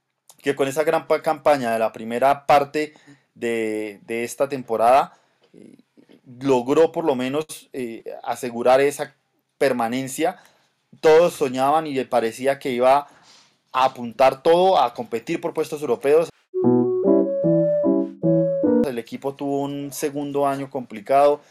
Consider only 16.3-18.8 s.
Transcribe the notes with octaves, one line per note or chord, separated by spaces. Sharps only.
F#4
B2 E4
F#4
G3 C#4 E4 D5
B4
C#5
E3 D5
G3 C#4 E4
E3 C#5
A#3 D4 B4